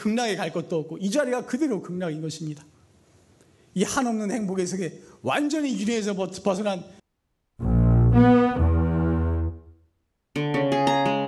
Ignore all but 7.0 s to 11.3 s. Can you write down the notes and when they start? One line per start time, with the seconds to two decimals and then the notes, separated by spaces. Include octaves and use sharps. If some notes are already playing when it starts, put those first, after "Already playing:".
7.60 A#1
8.15 B3
8.60 E2
10.36 D3
10.54 C#3
10.72 G#4
10.87 A#5
11.06 G#3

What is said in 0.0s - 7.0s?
극락에 갈 것도 없고 이 자리가 그대로 극락인 것입니다. 이 한없는 행복의 세계, 완전히 유리에서 벗어난